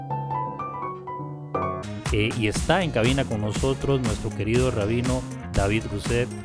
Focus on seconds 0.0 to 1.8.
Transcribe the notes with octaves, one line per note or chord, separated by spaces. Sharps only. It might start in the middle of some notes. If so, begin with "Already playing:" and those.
Already playing: C#3 G5
C#2 A5
A5
B5
C#2
D6
B5
F#3 C#6
B5
D3
F#2 D6
C#6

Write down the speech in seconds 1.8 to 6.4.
eh, y está en cabina con nosotros nuestro querido rabino David Rousset.